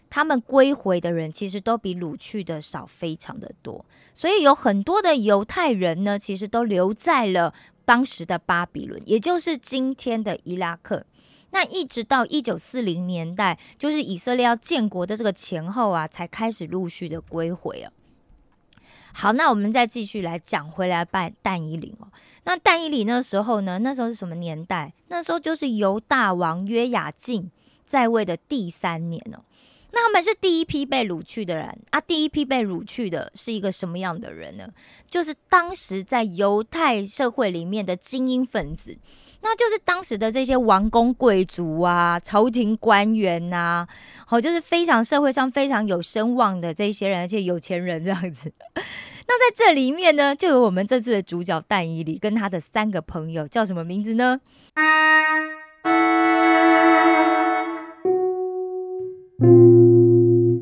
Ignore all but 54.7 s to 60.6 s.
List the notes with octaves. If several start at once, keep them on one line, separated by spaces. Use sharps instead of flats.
D#4
E4 A4 F#5 C#6
F#4
A#2 C4 F4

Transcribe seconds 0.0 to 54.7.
他们归回的人其实都比掳去的少，非常的多，所以有很多的犹太人呢，其实都留在了当时的巴比伦，也就是今天的伊拉克。那一直到一九四零年代，就是以色列要建国的这个前后啊，才开始陆续的归回啊。好，那我们再继续来讲回来，拜但以里哦。那但以里那时候呢，那时候是什么年代？那时候就是犹大王约雅敬在位的第三年哦。那他们是第一批被掳去的人啊！第一批被掳去的是一个什么样的人呢？就是当时在犹太社会里面的精英分子，那就是当时的这些王公贵族啊、朝廷官员呐，好，就是非常社会上非常有声望的这些人，而且有钱人这样子。那在这里面呢，就有我们这次的主角但以里跟他的三个朋友，叫什么名字呢？